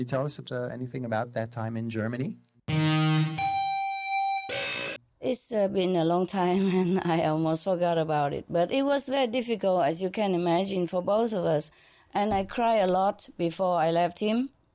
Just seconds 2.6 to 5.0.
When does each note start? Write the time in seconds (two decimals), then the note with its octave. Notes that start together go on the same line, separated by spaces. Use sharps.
2.69 D#3
3.38 G5
4.50 B4 C#5